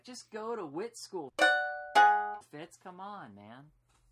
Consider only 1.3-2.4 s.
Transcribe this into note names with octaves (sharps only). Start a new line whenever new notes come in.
D5 F#5
G#3 G#4 F#5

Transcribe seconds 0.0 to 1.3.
just go to wit school,